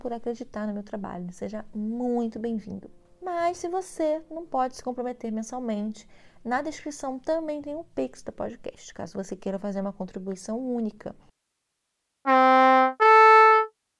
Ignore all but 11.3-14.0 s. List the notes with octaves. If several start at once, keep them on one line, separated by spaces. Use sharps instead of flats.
C4
A4